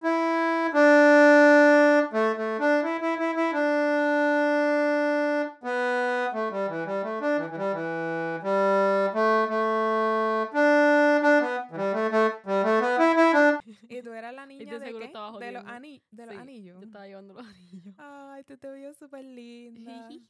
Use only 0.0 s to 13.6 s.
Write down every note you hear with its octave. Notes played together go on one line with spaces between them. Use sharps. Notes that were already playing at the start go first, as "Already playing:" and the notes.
E4
D4
A3
A3
D4
E4
E4
E4
E4
D4
B3
A3
G3
E3
G3
A3
D4
E3
E3
G3
E3
G3
A3
A3
D4
D4
B3
E3
G3
A3
A3
G3
A3
B3
E4
E4
D4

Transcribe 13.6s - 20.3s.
Y tú eras la niña de qué? estaba de los, ani- de los Sí, anillos. Yo estaba llevando los anillos. Ay, tú te veías súper linda.